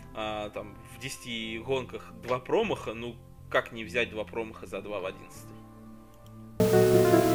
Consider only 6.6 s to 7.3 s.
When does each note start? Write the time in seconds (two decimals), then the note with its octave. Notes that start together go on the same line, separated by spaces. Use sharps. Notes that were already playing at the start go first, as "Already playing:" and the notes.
Already playing: A#2 F#3 B3 A4 D#5
6.73 F#4
6.94 F4
7.05 F4
7.13 E4